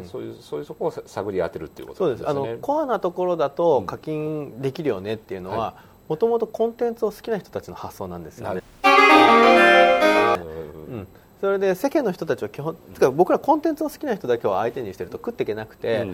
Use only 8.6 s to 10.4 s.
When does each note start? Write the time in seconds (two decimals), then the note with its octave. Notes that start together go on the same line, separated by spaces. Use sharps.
8.83 C#4 G4
8.96 C#4 G#4
9.08 A#2 D#4 G4
9.27 A#3
9.42 C4 F4
9.56 G3
9.71 C4
9.85 C4
9.99 G#3 D#4
10.14 A#2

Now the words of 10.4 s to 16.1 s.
うん、それで世間の人たちは基本てか僕らコンテンツを好きな人だけを相手にしてると食っていけなくて、うん。